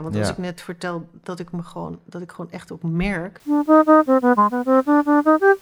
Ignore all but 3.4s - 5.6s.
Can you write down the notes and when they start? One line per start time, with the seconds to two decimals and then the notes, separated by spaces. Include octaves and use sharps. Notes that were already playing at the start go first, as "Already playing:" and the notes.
3.47 D4
3.67 D#4
3.87 D#4
4.07 C4
4.22 B3
4.37 G#3
4.51 B3
4.66 C4
4.86 D4
5.06 D4
5.25 D#4
5.41 G4